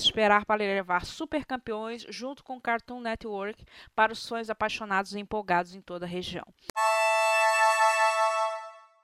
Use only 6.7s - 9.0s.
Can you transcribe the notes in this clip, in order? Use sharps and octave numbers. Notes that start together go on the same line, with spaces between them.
E5 A5 C#6